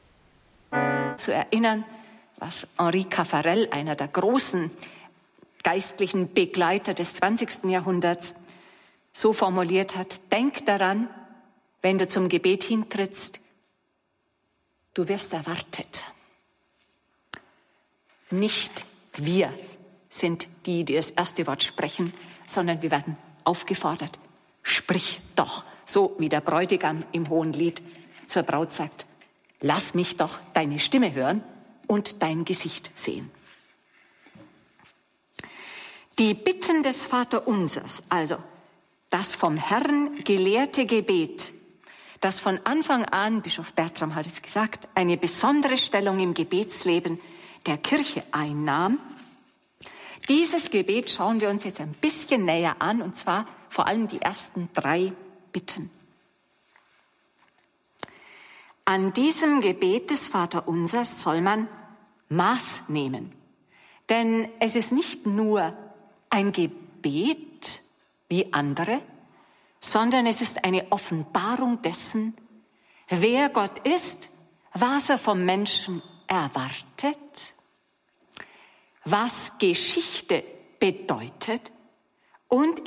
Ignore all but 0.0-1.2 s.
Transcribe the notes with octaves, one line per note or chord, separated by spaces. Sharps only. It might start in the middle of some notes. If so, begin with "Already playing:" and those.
C#3 B3 D4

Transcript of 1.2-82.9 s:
zu erinnern, was Henri Caffarel, einer der großen geistlichen Begleiter des 20. Jahrhunderts, so formuliert hat, denk daran, wenn du zum Gebet hintrittst, du wirst erwartet. Nicht wir sind die, die das erste Wort sprechen, sondern wir werden aufgefordert. Sprich doch, so wie der Bräutigam im Hohen Lied zur Braut sagt, lass mich doch deine Stimme hören und dein Gesicht sehen. Die Bitten des Vaterunsers, also das vom Herrn gelehrte Gebet, das von Anfang an, Bischof Bertram hat es gesagt, eine besondere Stellung im Gebetsleben der Kirche einnahm, dieses Gebet schauen wir uns jetzt ein bisschen näher an, und zwar vor allem die ersten drei Bitten. An diesem Gebet des Vaterunsers soll man Maß nehmen. Denn es ist nicht nur ein Gebet wie andere, sondern es ist eine Offenbarung dessen, wer Gott ist, was er vom Menschen erwartet, was Geschichte bedeutet und